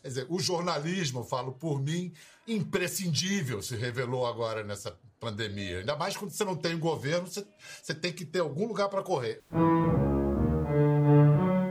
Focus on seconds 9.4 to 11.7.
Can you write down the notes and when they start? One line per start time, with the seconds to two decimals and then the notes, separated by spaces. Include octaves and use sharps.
9.54 E3
9.87 C#2
10.34 D#2
10.65 D3
11.03 D3
11.37 F#3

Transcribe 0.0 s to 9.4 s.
Quer dizer, o jornalismo, eu falo por mim, imprescindível se revelou agora nessa pandemia. Ainda mais quando você não tem governo, você, você tem que ter algum lugar para correr.